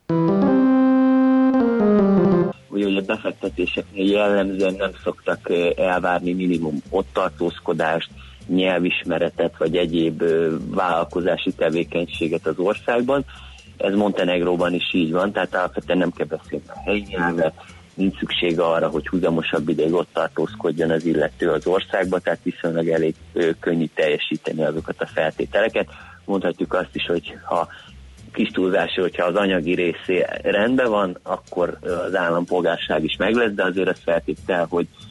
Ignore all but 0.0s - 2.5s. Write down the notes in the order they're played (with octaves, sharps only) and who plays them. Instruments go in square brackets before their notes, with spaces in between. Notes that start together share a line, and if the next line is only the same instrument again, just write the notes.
[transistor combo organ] E3
G3
C#4
C4
C4
A#3
G#3
G3
F3
G3
F3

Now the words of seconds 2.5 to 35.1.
hogy a befektetéseknél jellemzően nem szoktak elvárni minimum ott tartózkodást, nyelvismeretet vagy egyéb vállalkozási tevékenységet az országban. Ez Montenegróban is így van, tehát alapvetően nem kell beszélni a helyi nyelvet, nincs szüksége arra, hogy húzamosabb ideig ott tartózkodjon az illető az országba, tehát viszonylag elég könnyű teljesíteni azokat a feltételeket. Mondhatjuk azt is, hogy ha kis túlzásra, hogyha az anyagi részé rendben van, akkor az állampolgárság is meg lesz, de azért az feltétel, hogy